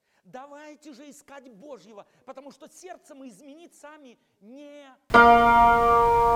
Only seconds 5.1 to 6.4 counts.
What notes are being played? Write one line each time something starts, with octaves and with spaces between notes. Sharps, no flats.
A#3 F5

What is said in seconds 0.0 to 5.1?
Давайте же искать Божьего, потому что сердце мы изменить сами не